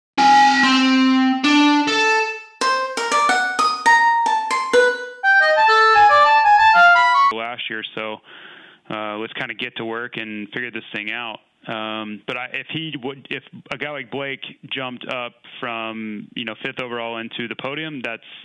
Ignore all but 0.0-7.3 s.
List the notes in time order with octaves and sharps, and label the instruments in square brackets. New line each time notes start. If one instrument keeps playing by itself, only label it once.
[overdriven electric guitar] C4 G#5
C4
D4
A4
[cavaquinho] C5
A#4
D5
F#5
D#6
A#5
A5
C6
B4
[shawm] G5
D#5
A5
A4
G#5
D5
A5
G#5
A5
F5
B5
C#6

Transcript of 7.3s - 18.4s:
last year. So, uh, let's kind of get to work and figure this thing out. Um, but I, if he would, if a guy like Blake jumped up from you know fifth overall into the podium, that's